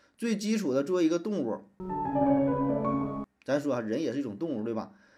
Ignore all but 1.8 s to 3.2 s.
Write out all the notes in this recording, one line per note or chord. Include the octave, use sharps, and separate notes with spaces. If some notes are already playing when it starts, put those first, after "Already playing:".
Already playing: F#3
D3 A5
C#3 G#5
D5
C#3
C#5
C#3 C#5
B4
C#3
A3 D5
C#3 C#6
G#3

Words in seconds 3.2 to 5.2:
咱说啊，人也是一种动物，对吧？